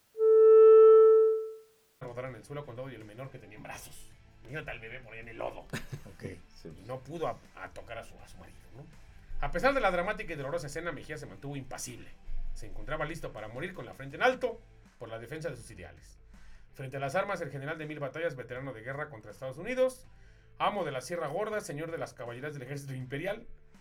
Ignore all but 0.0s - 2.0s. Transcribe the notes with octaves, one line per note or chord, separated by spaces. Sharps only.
A4